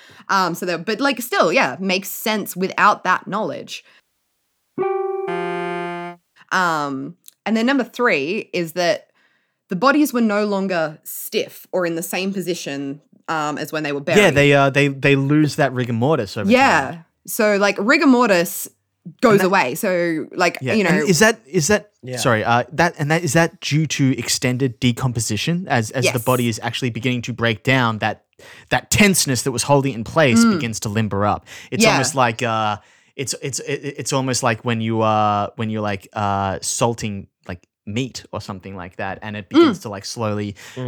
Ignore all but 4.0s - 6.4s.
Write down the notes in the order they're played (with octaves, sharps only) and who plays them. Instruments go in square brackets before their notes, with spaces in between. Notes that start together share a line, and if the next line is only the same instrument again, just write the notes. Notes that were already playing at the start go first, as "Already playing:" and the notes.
[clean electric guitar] F#4 G4 G5
[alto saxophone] F3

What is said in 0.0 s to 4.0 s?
Um, so that, but like still, yeah, makes sense without that knowledge.